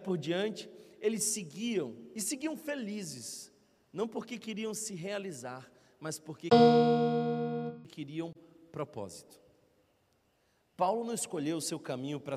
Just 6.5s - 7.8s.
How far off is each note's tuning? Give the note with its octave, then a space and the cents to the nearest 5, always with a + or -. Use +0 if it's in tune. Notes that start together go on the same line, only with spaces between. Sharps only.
D#3 +0 A#3 +30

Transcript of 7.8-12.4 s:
queriam propósito. Paulo não escolheu o seu caminho para